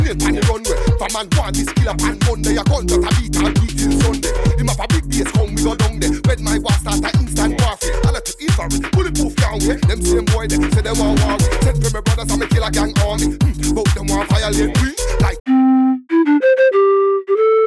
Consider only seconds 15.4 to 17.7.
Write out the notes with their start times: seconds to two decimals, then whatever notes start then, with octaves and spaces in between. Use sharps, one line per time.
15.47 C4
16.11 E4
16.26 D4
16.42 C5
16.57 C5
16.72 G4
17.28 G4
17.36 A4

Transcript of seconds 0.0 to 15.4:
plane on the runway For man want this killer pan Monday A gun just a beat all week till Sunday Him a big base come we go down there. When my war start a instant warfare I took infrared Bulletproof down way Them same boy they say they want war Send for my brothers and me kill a gang army. Hmm. Both them want violate we Light